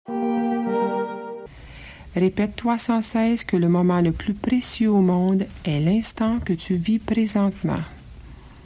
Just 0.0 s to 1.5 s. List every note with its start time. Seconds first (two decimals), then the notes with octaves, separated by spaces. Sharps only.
0.08 A#3 G4
0.22 A#3
0.38 A#3
0.52 A#3
0.67 G3 A#4
0.82 G3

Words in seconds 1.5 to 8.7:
Répète-toi sans cesse que le moment le plus précieux au monde est l'instant que tu vis présentement.